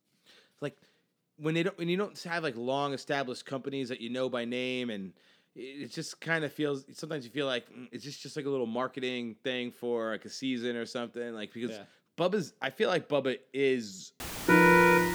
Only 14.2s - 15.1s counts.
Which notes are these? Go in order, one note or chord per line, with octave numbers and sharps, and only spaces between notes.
F3 D#4 A#4 B4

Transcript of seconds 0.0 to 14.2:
like when they don't when you don't have like long established companies that you know by name and it just kind of feels. Sometimes you feel like mm, it's just just like a little marketing thing for like a season or something. Like because Yeah. Bubba's, I feel like Bubba is.